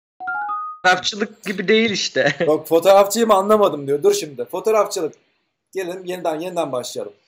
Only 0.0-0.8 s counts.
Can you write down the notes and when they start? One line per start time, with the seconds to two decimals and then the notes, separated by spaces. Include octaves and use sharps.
0.20 F#5
0.27 F6
0.34 G#5
0.42 F#6
0.49 D#6